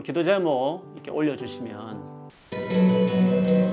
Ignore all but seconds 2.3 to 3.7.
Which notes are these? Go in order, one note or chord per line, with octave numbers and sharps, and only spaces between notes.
B2 B4
F#3 B3 A4
B2 B4
F#3 B3
D#2 C5
D#3 F#3 B3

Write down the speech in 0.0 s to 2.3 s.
기도 제목 이렇게 올려주시면